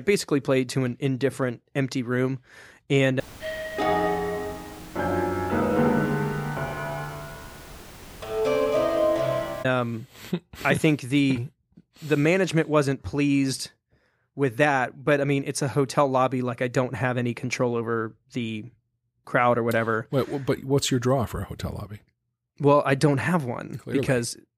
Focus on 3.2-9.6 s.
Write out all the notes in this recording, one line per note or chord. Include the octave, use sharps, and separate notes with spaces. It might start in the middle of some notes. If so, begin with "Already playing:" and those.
D#5
F2 C4 D#4 G#4 F#5
F#2 F3 D4 D5 G#5 G6
D#2 G#3 D#4 A#4 B4 E6
D3 D#3 G3 G#3 A#3
D2
A2
C4 C#4 C5 D5
B3 D#4 E4 C5
C3 G3 E4